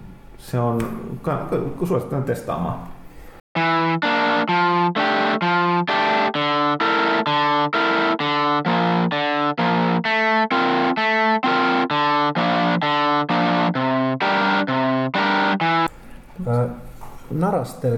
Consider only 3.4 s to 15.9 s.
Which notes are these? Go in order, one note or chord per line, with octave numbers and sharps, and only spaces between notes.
E3
A#3 D4
F3
A3 D4 G4
F3
A3 D4 G4
D3
A3 E4 A#4
D3
A3 E4 A#4
D3
F3 A#3
D3
F3 A#3
A3
C4 F4 A#4
A3
C4 F4 A#4
D3
F3 A#3 D4
D3
F3 A#3 D4
C3
G3 D4 G4 A#4
C3
G3 D4 G4 A#4
E3